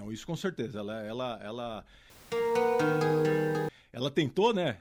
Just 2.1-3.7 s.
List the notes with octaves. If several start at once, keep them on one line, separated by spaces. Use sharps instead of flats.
A#3
B3
D#3
G#4
G3
G#4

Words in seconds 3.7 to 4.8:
ela tentou, né?